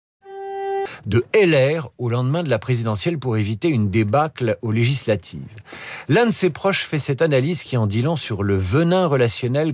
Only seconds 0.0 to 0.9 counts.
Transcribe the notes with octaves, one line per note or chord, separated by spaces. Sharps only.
G4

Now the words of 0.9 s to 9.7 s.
de LR au lendemain de la présidentielle pour éviter une débâcle aux législatives. L'un de ses proches fait cette analyse qui en dit long sur le venin relationnel